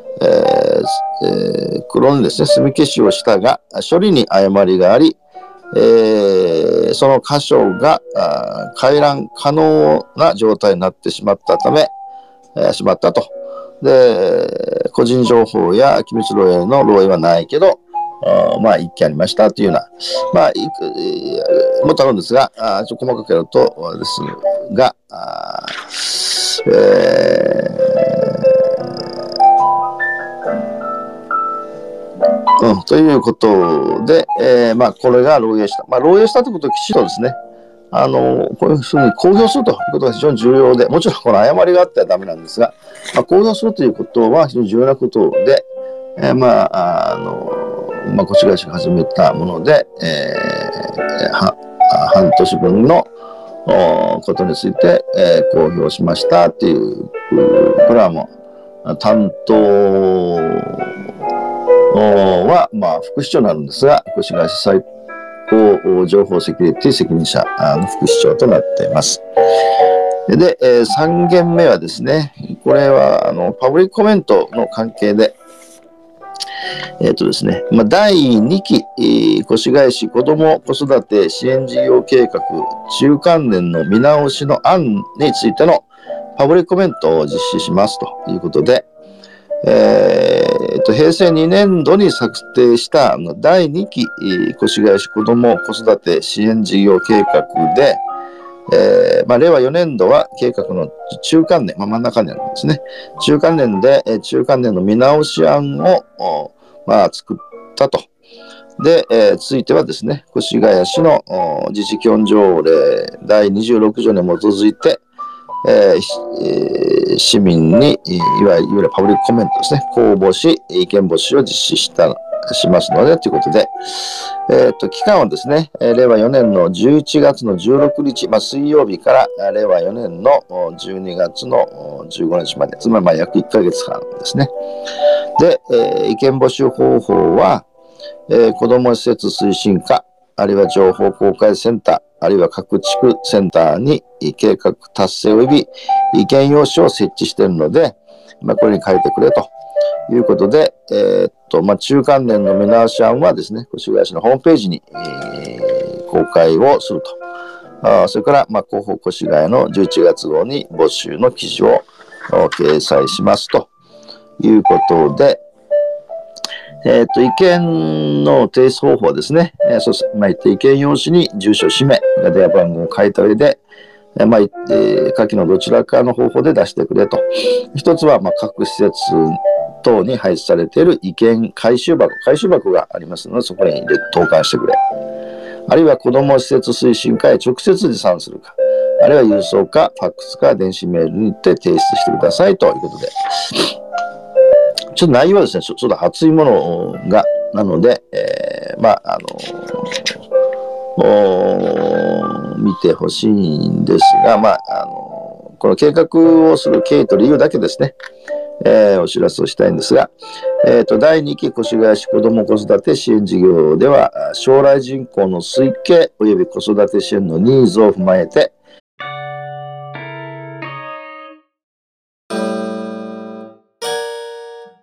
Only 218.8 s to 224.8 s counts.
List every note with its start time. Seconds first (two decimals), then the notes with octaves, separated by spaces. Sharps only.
219.00 C#3 D5 F#5
219.95 E4 A4 A#4
220.62 D#4 C#5 D#5
222.30 A2 G3
223.82 A#4 D5 F#5 G#5